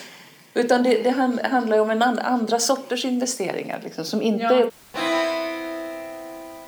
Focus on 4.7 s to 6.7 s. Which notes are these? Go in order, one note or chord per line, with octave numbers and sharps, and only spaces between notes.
B3 C4 E4